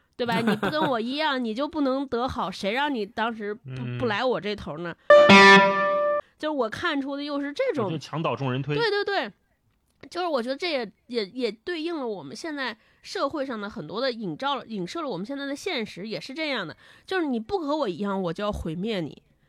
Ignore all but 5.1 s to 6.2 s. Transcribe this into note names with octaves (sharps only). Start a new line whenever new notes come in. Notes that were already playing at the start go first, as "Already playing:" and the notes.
Already playing: D5
G3